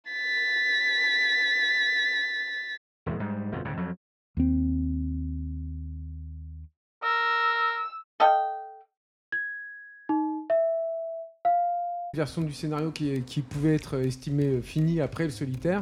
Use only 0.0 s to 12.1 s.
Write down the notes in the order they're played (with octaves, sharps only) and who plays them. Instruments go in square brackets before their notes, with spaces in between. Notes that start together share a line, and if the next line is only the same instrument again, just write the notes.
[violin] A6 B6
[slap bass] E1 E2 A2 G#3
G#2 G3
G1 F2 B2 F3
D2 A2 C#3
F2 F#3
[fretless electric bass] D#2 C4
[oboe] A#4 [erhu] E6
[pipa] A4 D#5 F5 G5
[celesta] G#6
D#4
E5
F5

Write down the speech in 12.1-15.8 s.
version du scénario qui, qui pouvait être estimée euh, finie après le solitaire.